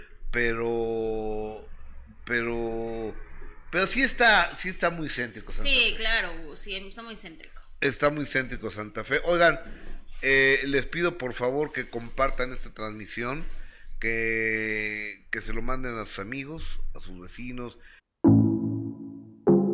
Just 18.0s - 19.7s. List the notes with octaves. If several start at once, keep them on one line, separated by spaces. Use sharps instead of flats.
A2 E3 A3 C#4 E4
D3 G3 C4 F4 G#4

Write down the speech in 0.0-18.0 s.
pero pero pero sí está sí está muy céntrico Santa Sí, claro, sí, está muy céntrico. Está muy céntrico Santa Fe. Oigan, eh, les pido por favor que compartan esta transmisión, que, que se lo manden a sus amigos, a sus vecinos,